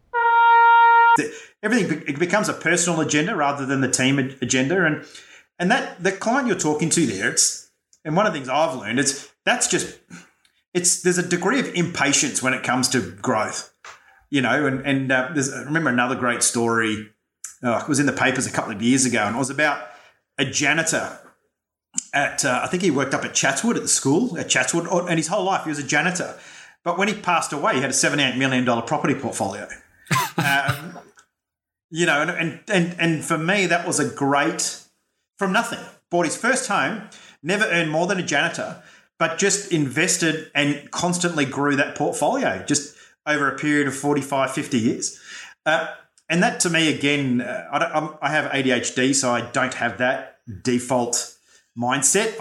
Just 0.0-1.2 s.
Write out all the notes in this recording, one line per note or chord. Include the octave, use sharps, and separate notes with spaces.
A#4